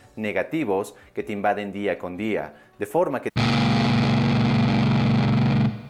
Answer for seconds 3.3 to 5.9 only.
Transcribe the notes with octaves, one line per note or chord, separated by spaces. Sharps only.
C#2 A#2